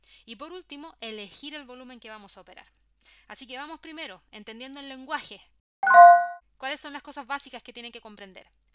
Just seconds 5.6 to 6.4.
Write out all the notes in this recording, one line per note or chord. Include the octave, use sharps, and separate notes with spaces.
F5 G5 C6 F#6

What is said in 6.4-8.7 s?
cuáles son las cosas básicas que tienen que comprender.